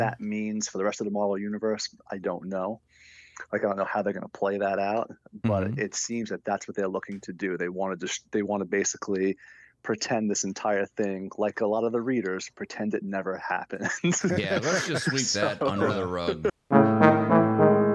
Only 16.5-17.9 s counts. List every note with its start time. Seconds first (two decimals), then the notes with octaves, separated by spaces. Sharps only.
16.71 A2 C#3
17.01 A2 D#3
17.29 A2 E3
17.59 D#3 G#3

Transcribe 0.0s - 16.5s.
that means for the rest of the Marvel universe, I don't know. Like I don't know how they're going to play that out, but Mhm. it seems that that's what they're looking to do. They want to just they want to basically pretend this entire thing, like a lot of the readers, pretend it never happened. yeah, let's just sweep that under the rug.